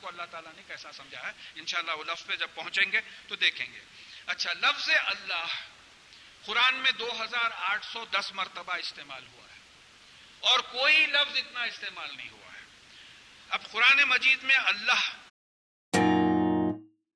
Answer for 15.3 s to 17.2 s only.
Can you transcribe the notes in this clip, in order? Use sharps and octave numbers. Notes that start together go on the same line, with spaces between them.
F#2 A#2 D#4